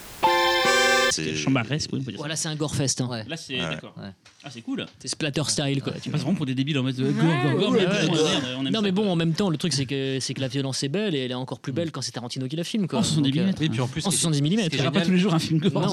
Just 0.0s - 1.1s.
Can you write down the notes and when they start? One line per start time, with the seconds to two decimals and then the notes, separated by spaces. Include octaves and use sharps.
0.24 F4 C5 G5 A5 C6 A6
0.65 B3 F#4 G4 B4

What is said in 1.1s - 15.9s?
c'est- chambaresques, oui, on peut dire ça. Voilà, c'est un gore fest. hein. Ouais. Là, c'est Ouais. d'accord. Ouais. Ah, c'est cool. C'est splatter style quoi. Tu passes vraiment pour des débiles en mode euh, gore, gore, gore, mais ouais, bon, ouais. merde, on aime Non ça, mais bon, en même temps, le truc c'est que c'est que la violence est belle et elle est encore plus belle quand c'est Tarantino qui la filme quoi. En 70 Donc, euh, mm. oui puis en plus En ce qui est- 70 mm. est Tu verras pas tous les jours un film gore en Non.